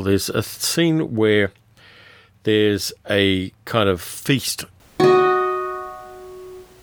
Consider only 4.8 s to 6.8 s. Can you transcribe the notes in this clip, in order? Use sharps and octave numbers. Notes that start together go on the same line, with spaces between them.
F#4 D#5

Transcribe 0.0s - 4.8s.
There's a scene where there's a kind of feast